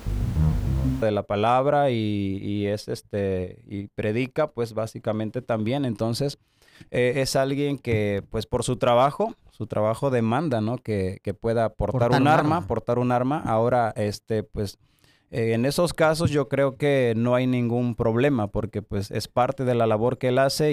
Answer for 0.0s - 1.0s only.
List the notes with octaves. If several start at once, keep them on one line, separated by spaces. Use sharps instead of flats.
G1
B1
D#2
G1
C2
C4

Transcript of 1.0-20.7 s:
de la palabra y, y es este y predica, pues básicamente también. Entonces eh, es alguien que, pues por su trabajo, su trabajo demanda, ¿no? Que, que pueda portar, Portar un, arma. portar un arma. Ahora, este, pues, eh, en esos casos yo creo que no hay ningún problema porque, pues, es parte de la labor que él hace